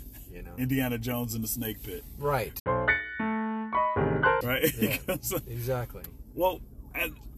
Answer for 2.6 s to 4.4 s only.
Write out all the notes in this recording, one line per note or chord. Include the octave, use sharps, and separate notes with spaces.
B1 C5 C6
F#6 A6 A#6 C#7
A3
D#5 B5 C#6
A1 C3 D#3 G#4
A#4 C5 A5 C6 F#6 G6